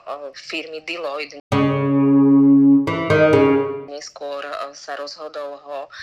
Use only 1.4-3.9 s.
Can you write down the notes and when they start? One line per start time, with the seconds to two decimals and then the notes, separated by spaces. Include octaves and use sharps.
1.52 C#3
2.87 E3
3.10 D#3
3.33 C#3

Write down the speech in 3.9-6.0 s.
Neskôr sa rozhodol ho